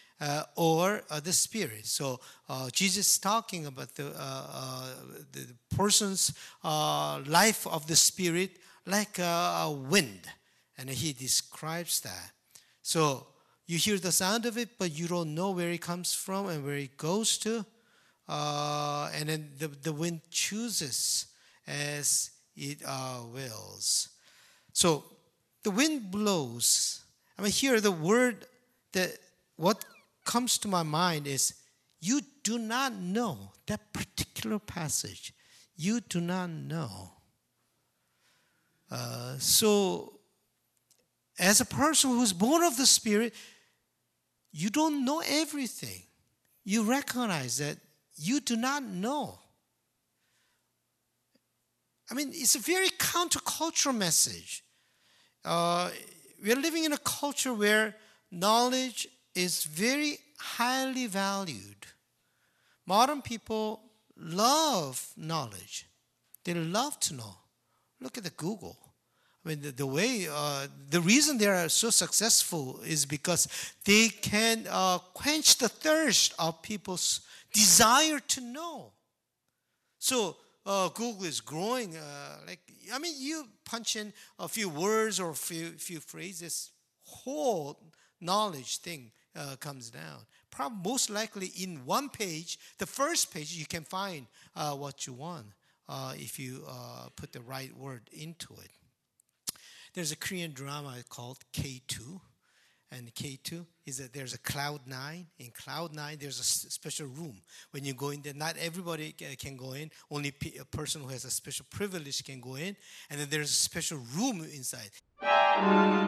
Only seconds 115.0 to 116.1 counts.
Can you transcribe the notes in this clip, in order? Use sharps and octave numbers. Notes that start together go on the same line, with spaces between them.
D5 E5 G5 G#5 A#5 C6
G3 G#3 D#4 F4 F#4 A5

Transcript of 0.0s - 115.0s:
uh, or uh, the spirit. So uh, Jesus is talking about the, uh, the person's life of the spirit like a wind. And he describes that. So you hear the sound of it, but you don't know where it comes from and where it goes to. and then the, the wind chooses as it wills. So the wind blows. I mean, here the word that what comes to my mind is you do not know that particular passage. You do not know. Uh, so, as a person who's born of the Spirit, you don't know everything. You recognize that you do not know. I mean, it's a very countercultural message. Uh, we are living in a culture where knowledge is very highly valued. Modern people love knowledge, they love to know. Look at the Google. I mean, the, the way, uh, the reason they are so successful is because they can uh, quench the thirst of people's desire to know. So, uh, Google is growing. Uh, like I mean, you punch in a few words or a few few phrases, whole knowledge thing uh, comes down. Probably most likely in one page, the first page, you can find uh, what you want uh, if you uh, put the right word into it. There's a Korean drama called K2 and K2 is that there's a cloud nine. In cloud nine, there's a special room. When you go in there, not everybody can go in. Only a person who has a special privilege can go in. And then there's a special room inside.